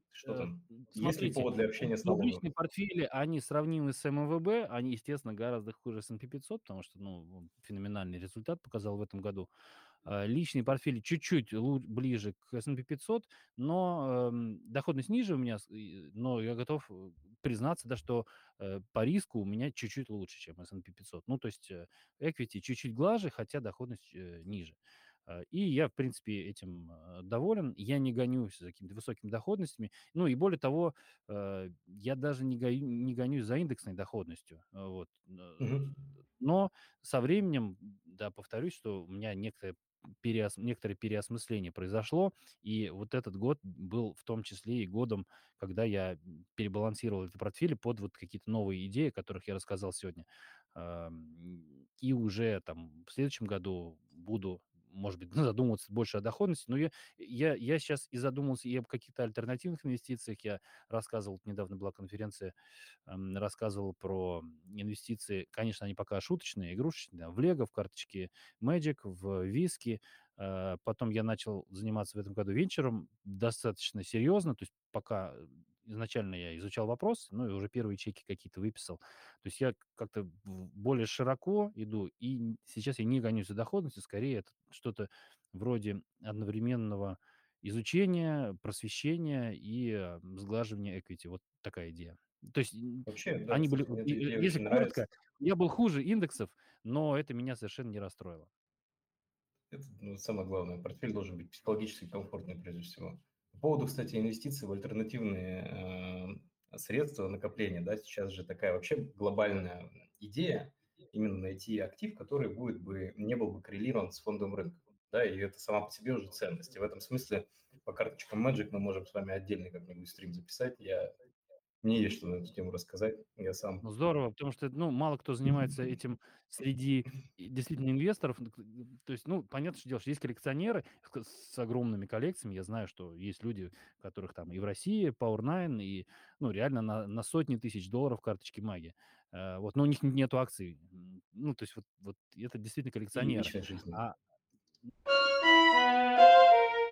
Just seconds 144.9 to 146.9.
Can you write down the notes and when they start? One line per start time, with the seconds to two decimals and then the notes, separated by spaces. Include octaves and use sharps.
145.07 C#5 F6
145.43 E4 B5
145.74 B3
146.17 C5 F5
146.51 A#4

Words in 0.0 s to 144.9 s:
Что Э, там? Есть ли Смотрите, повод для общения с налоговой? публичные портфели, они сравнимы с МВБ, они, естественно, гораздо хуже с S&P 500, потому что, ну, феноменальный результат показал в этом году. А, Личные портфели чуть-чуть ближе к S&P 500, но эм, доходность ниже у меня, но я готов э, признаться, да, что э, по риску у меня чуть-чуть лучше, чем S&P 500. Ну, то есть э, equity чуть-чуть глаже, хотя доходность э, ниже. Э, И я, в принципе, этим э, доволен. Я не гонюсь за какими-то высокими доходностями. Ну и более того, э, я даже не, гоню, не гонюсь за индексной доходностью. э, Вот. Э, Мгм. Но со временем, да, повторюсь, что у меня некоторая переос... некоторое переосмысление произошло, и вот этот год был в том числе и годом, когда я перебалансировал этот портфель под вот какие-то новые идеи, о которых я рассказал сегодня. И уже там в следующем году буду может быть, задумываться больше о доходности. Но я, я, я сейчас и задумался и об каких-то альтернативных инвестициях. Я рассказывал, недавно была конференция, эм, рассказывал про инвестиции. Конечно, они пока шуточные, игрушечные. В Лего, в карточки Magic, в виски. Э, потом я начал заниматься в этом году венчуром достаточно серьезно. То есть пока изначально я изучал вопрос, ну и уже первые чеки какие-то выписал. То есть я как-то более широко иду, и сейчас я не гонюсь за доходностью, скорее это что-то вроде одновременного изучения, просвещения и э, сглаживания equity. Вот такая идея. То есть Вообще, да, они были, идея если коротко, я был хуже индексов, но это меня совершенно не расстроило. Это ну, самое главное. Портфель должен быть психологически комфортный прежде всего. По поводу, кстати, инвестиций в альтернативные э, средства накопления, да, сейчас же такая вообще глобальная идея именно найти актив, который будет бы, не был бы коррелирован с фондовым рынком. Да, и это сама по себе уже ценность. И в этом смысле по карточкам Magic мы можем с вами отдельный как-нибудь стрим записать. Я мне есть что на эту тему рассказать. Я сам... Ну, здорово, потому что, ну, мало кто занимается этим среди действительно инвесторов. То есть, ну, понятно, что что есть коллекционеры с огромными коллекциями. Я знаю, что есть люди, которых там и в России, Power9, и, ну, реально на, на сотни тысяч долларов карточки маги. Uh, вот, но у них нет акций. Ну, то есть, вот, вот это действительно коллекционеры. А,